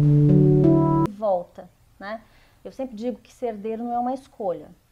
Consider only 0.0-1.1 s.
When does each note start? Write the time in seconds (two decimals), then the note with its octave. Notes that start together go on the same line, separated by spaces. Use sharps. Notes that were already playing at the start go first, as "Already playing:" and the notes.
Already playing: D3
0.29 F#3
0.64 E4